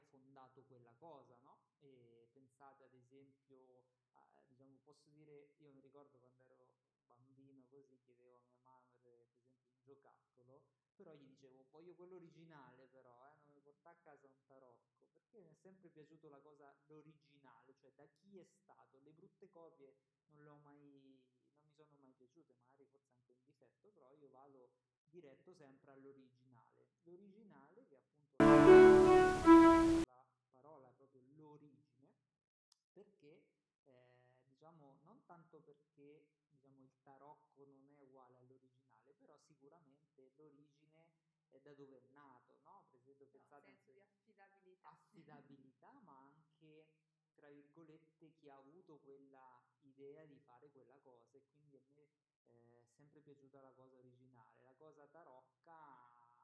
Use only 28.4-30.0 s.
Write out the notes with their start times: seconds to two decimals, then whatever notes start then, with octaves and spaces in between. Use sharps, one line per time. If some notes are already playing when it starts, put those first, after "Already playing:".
Already playing: D3 A3 E4
28.66 F#4
29.05 F#4
29.43 E4